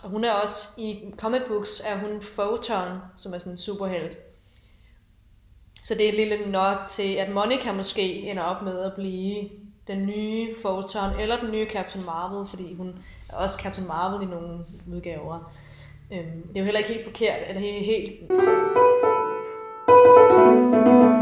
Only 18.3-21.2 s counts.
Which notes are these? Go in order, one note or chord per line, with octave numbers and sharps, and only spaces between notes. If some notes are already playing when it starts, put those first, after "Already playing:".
Already playing: F#4
G4
A4
B4
A4
B4
B4
A4
F#4
A3
B3
A3
B3
A3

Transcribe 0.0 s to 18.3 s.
Og hun er også, i comic books er hun Photon, som er sådan en superhelt. Så det er et lille nod til, at Monica måske ender op med at blive den nye Photon, eller den nye Captain Marvel, fordi hun er også Captain Marvel i nogle udgaver. Øhm, det er jo heller ikke helt forkert, eller helt, helt